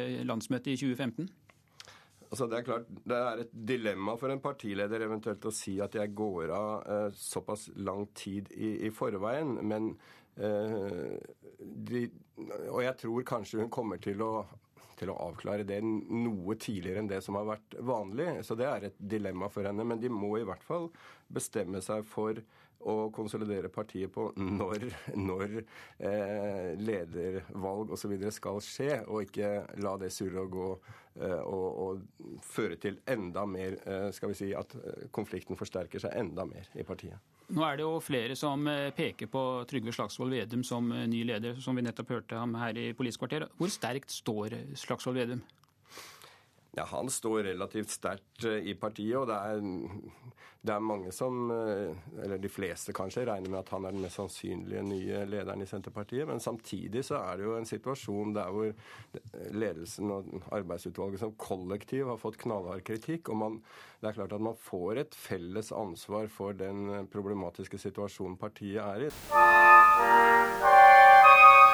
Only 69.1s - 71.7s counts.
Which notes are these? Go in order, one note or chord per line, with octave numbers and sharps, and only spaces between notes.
A3 F4 D5 A5 D#6
G3 A#3 F4 A#4 A#5
C#5 D5 F#5 G5 C6
C#5 G5 C#6 D#6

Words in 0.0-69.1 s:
landsmøtet i 2015? Altså det er klart, det er et dilemma for en partileder eventuelt å si at jeg går av eh, såpass lang tid i, i forveien. Men eh, de, Og jeg tror kanskje hun kommer til å, til å, avklare det noe tidligere enn det som har vært vanlig. Så det er et dilemma for henne. Men de må i hvert fall bestemme seg for å konsolidere partiet på når, når eh, ledervalg osv. skal skje, og ikke la det surre og gå eh, og, og, føre til enda mer eh, Skal vi si at eh, konflikten forsterker seg enda mer i partiet. Nå er det jo flere som eh, peker på Trygve Slagsvold Vedum som eh, ny leder, som vi nettopp hørte ham her i Politisk kvarter. Hvor sterkt står Slagsvold Vedum? Ja, Han står relativt sterkt eh, i partiet, og det er, det er, mange som, eh, eller de fleste kanskje, regner med at han er den mest sannsynlige nye lederen i Senterpartiet. Men samtidig så er det jo en situasjon der hvor ledelsen og arbeidsutvalget som kollektiv har fått knallhard kritikk. Og man, det er klart at man får et felles ansvar for den problematiske situasjonen partiet er